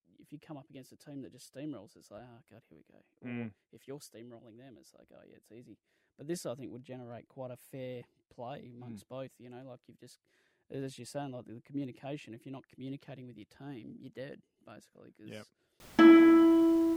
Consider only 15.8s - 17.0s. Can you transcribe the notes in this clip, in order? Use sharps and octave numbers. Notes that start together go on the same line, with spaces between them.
E4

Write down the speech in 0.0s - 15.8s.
if you come up against a team that just steamrolls, it's like oh god, here we go. Or Mm. if you're steamrolling them, it's like oh yeah, it's easy. But this I think would generate quite a fair play amongst both. You know, like you've just as you're saying, like the communication. If you're not communicating with your team, you're dead basically because Yep.